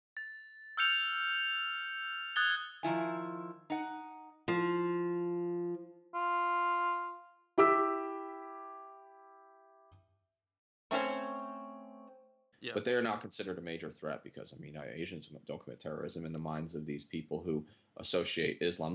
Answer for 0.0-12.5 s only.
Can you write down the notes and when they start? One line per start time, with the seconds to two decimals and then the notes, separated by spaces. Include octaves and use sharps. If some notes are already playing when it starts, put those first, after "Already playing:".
0.17 A6
0.77 E6 F6 G6 C#7 F7
2.36 D#6 F#6 G#6 A6 G7
2.83 D#3 F3 E4 G#5
3.70 D#4 F#5
4.48 F3
6.15 F4
7.58 E4 G4 D6 E6 B6
10.91 A3 C4 C#4 C5 C#5